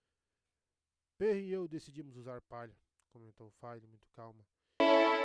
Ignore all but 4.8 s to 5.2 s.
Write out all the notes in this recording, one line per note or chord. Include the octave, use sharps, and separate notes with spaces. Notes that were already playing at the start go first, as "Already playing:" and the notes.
Already playing: C#4 E4 A4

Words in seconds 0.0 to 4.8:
Perrin e eu decidimos usar palha comentou File muito calma.